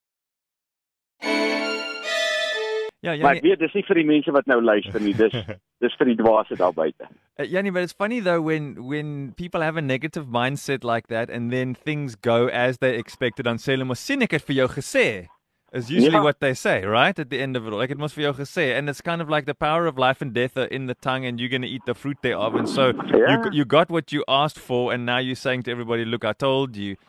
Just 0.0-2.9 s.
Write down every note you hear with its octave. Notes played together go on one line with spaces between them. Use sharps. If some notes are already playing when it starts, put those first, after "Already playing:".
A3 C4 D4 E4 F#6 C#7
F6
D#5 E5 D#6 A6 B6
A4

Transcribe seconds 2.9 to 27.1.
Ja, ja, maar ek weet dis nie vir die mense wat nou luister nie, dis dis vir die dwaase daar buite. Uh, Jannie, but it's funny though when when people have a negative mindset like that and then things go as they expected on Selma Cynic het vir jou gesê is usually yeah. what they say, right? At the end of it all. Like it must be your say. And it's kind of like the power of life and death are in the tongue and you're going to eat the fruit thereof. And so yeah. you, you got what you asked for. And now you're saying to everybody, look, I told you.